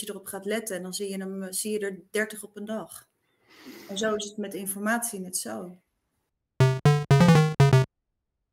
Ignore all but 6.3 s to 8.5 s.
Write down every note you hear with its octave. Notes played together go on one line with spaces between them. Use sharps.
C3
D3
C#3
F3
E3
D#3
C#3
C3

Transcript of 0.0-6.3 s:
je erop gaat letten. En dan zie je, hem, eh, zie je er 30 op een dag. En zo is het met informatie net zo.